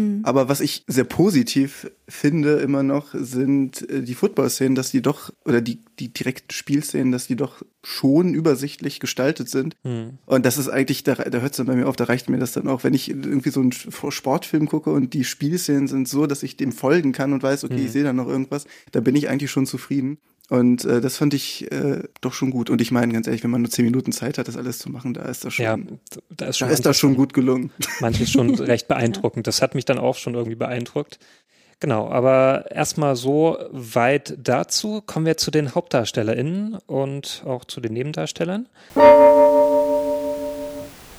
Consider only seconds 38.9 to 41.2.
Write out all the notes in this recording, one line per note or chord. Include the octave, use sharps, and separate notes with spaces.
C#4 A4 D5 A#5